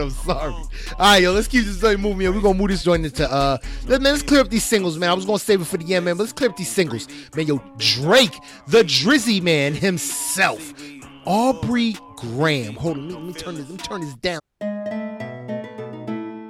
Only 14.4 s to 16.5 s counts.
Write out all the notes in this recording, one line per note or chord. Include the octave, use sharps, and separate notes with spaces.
G#3 D#5
D#5
A3 E5
B2 E5
A3 D#5
B4
B2 A4
D#4
A3 E4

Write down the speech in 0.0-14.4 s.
I'm sorry. All right, yo, let's keep this joint moving. We're gonna move this joint into uh, let, man, let's clear up these singles, man. I was gonna save it for the end, man, but let's clear up these singles, man. Yo, Drake, the Drizzy man himself, Aubrey Graham. Hold on, let me, let me turn this. Let me turn this down.